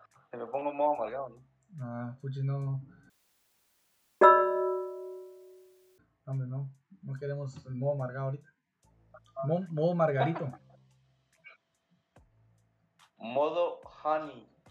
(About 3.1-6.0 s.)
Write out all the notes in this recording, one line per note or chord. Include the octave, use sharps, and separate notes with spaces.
F#4 D5 D#5 B5 E6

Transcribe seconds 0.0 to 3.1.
se me pongo modo amargado, ¿no? Ah, Fuchi, no,